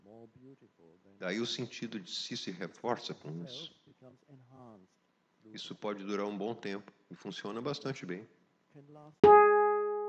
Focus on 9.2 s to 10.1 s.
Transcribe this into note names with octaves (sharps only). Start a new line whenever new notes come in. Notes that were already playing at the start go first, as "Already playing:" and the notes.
G#4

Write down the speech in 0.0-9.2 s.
Daí o sentido de si se reforça com isso. Isso pode durar um bom tempo e funciona bastante bem.